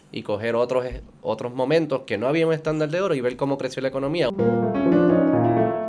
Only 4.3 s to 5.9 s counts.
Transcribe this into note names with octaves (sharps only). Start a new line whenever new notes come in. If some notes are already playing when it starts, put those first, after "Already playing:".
Already playing: G3
A#2 A#3
A3
C#4
F3
D4
C#4 D#4
D#4
A#2
E4
A3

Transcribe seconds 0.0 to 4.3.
y coger otros, otros momentos que no había un estándar de oro y ver cómo creció la economía,